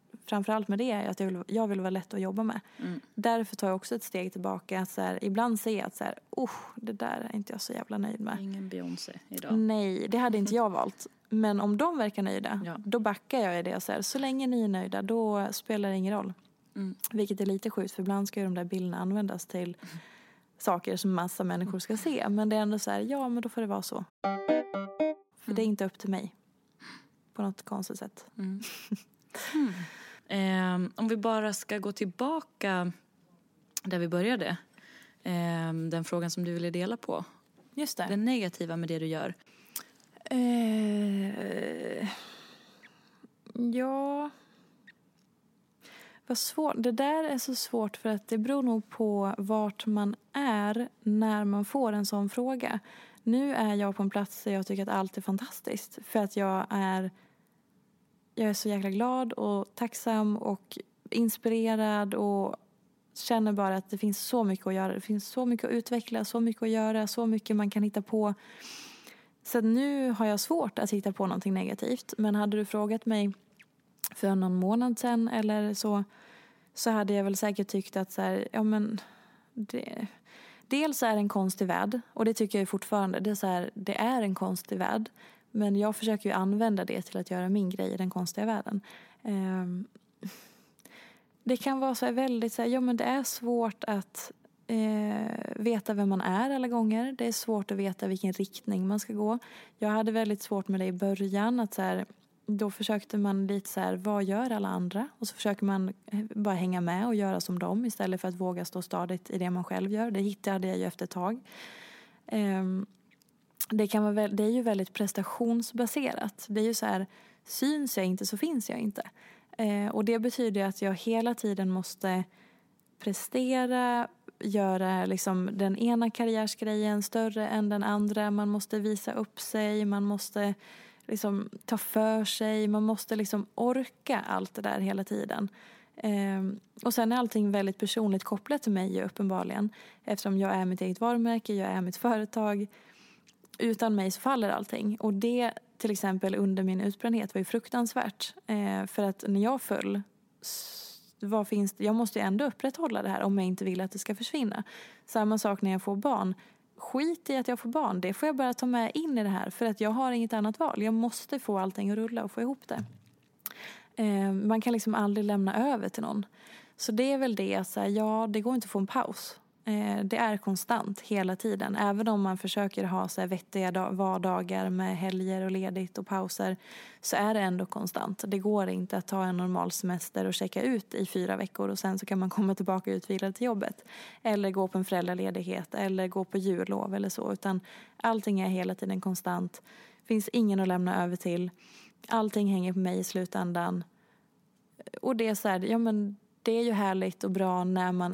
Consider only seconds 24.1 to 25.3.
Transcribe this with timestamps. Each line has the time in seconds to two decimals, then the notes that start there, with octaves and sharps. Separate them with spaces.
24.24 G3 G4
24.48 B3 D#4
24.74 G3
25.00 D#4